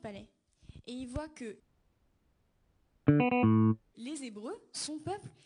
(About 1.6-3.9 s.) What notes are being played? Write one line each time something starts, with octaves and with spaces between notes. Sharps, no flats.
D3
B3
B3
A2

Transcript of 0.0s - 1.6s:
palais et il voit que